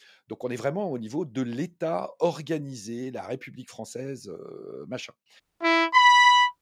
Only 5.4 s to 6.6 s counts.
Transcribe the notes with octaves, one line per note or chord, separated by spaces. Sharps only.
E4
B5